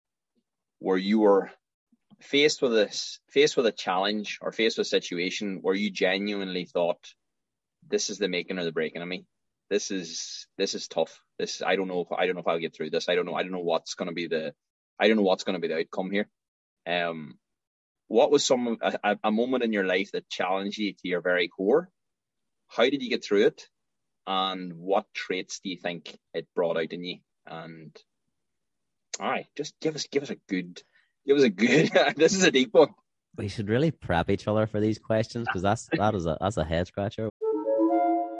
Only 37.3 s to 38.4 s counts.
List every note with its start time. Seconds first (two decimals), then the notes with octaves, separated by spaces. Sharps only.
37.42 A4
37.54 D#4
37.65 C#5
37.77 E4
37.89 F5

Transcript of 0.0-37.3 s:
where you were faced with a faced with a challenge or faced with a situation where you genuinely thought, "This is the making or the breaking of me. This is this is tough. This I don't know if I don't know if I'll get through this. I don't know. I don't know what's going to be the I don't know what's going to be the outcome here." Um, what was some a, a moment in your life that challenged you to your very core? How did you get through it? And what traits do you think it brought out in you? And all right, just give us give us a good give us a good. this is a deep one. We should really prep each other for these questions because that's that is a that's a head scratcher.